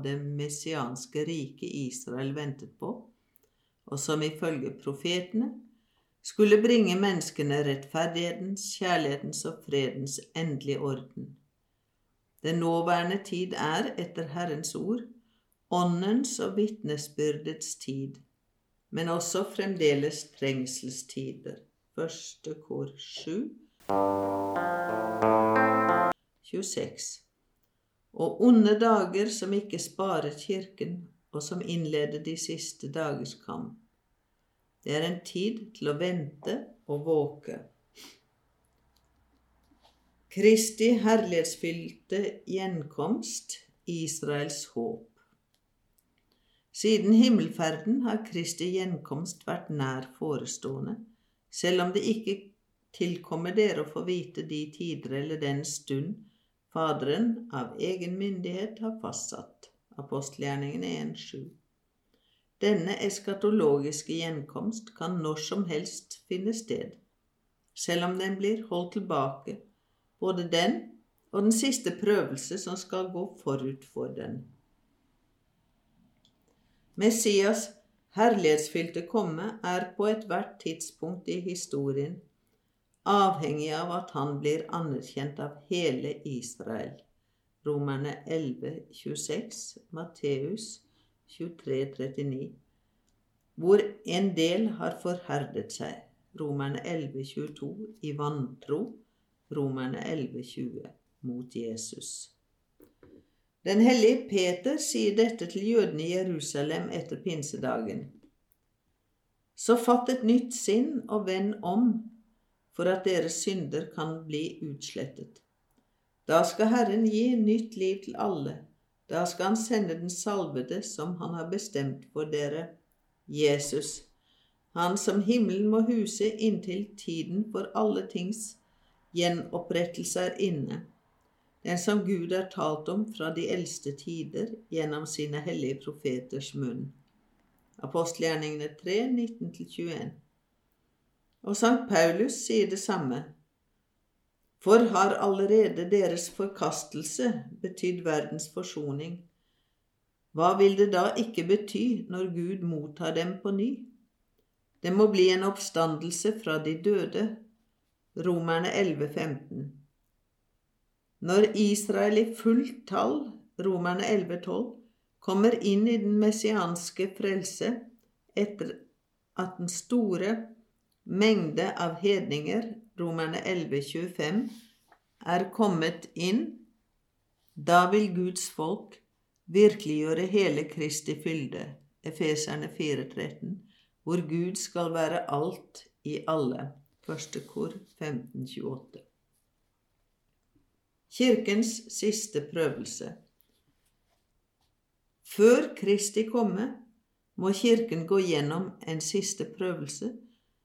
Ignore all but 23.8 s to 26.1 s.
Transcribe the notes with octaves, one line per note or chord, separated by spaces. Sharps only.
G2
A#3
F3
A2
A2
C4
F3